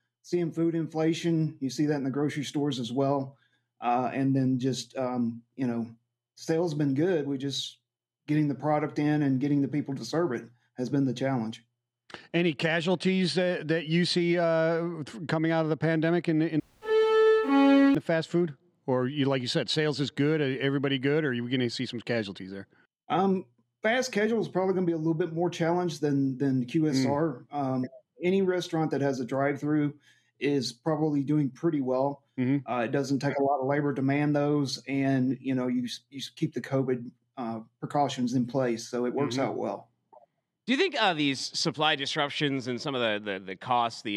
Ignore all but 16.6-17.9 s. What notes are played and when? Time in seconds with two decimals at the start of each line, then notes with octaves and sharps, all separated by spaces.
16.85 A4
17.46 C#4